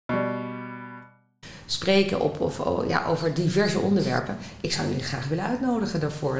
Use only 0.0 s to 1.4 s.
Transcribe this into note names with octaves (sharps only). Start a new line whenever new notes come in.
B2 G3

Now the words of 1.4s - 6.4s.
spreken op, of, oh, ja, over diverse onderwerpen. Ik zou jullie graag willen uitnodigen daarvoor.